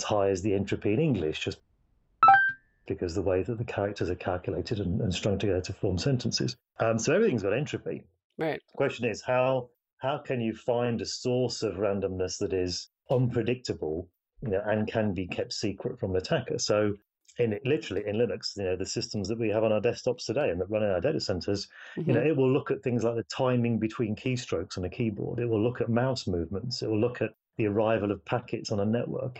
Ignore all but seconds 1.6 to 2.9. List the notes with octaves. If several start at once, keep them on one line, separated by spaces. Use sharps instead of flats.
E6
G5
G6